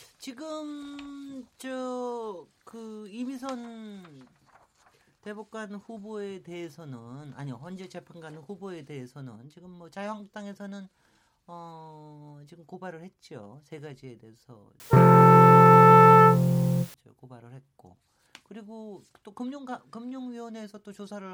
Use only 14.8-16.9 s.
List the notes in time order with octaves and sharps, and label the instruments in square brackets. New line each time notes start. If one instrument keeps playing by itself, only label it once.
[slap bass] C3 F3 [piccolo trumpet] A4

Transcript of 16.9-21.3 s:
저 고발을 했고 그리고 또 금융 금융위원회에서 또 조사를